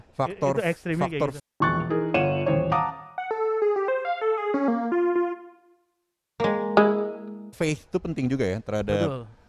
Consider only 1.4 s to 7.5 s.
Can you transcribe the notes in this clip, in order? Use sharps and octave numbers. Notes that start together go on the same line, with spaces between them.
E1 A#1 C#6 F#6 A6
E3 D#4 G#4 A#4
G1 F4 C#5 F#5 D#7 E7
D#1 A1 C5 C#5
F5 F#5 A5 A#5 D6 D#6
F#5
A4
G#4
G4
C5
F5
A4
G#4
C#4
A#3
F4
F4
G#3 A#3
G#3 E4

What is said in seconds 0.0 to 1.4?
Faktor itu ekstrimnya kayak faktor gitu.